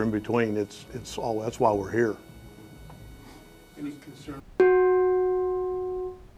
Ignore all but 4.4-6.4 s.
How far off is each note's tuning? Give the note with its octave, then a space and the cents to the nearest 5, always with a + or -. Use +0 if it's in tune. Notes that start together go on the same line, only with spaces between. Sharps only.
F#4 -10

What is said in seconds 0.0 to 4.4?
in between, it's, it's all, that's why we're here. Any concern